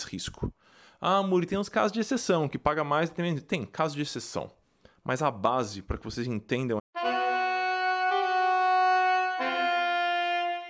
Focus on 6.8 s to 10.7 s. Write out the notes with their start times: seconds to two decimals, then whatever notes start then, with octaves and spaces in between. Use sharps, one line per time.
6.97 F4
7.04 B3 F#4
8.11 G4
8.22 F#4
9.40 C4 F4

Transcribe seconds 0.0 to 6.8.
risco. Ah, Muri, tem uns casos de exceção, que paga mais. Tem, tem casos de exceção. Mas a base, para que vocês entendam